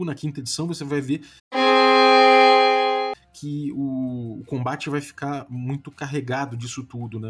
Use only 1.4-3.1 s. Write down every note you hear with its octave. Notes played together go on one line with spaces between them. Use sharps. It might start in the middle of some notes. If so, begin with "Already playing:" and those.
C4 G#4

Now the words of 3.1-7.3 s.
que o, o, combate vai ficar muito carregado disso tudo, né?